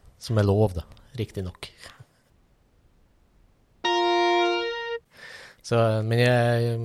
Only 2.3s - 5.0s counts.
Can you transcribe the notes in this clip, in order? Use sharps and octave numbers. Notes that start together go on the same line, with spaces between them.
F4 A#4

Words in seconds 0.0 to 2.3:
Som er lov, da. Riktignok.